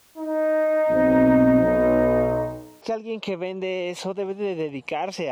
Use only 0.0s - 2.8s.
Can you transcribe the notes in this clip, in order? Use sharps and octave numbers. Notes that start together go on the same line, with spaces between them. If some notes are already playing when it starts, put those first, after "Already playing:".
D#4
B1 C4
B1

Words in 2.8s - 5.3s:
que alguien que vende eso debe de dedicarse